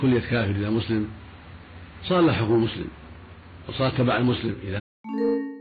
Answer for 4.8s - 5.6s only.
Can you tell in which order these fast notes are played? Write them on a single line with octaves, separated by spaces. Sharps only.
A3 C#4 A4 A#4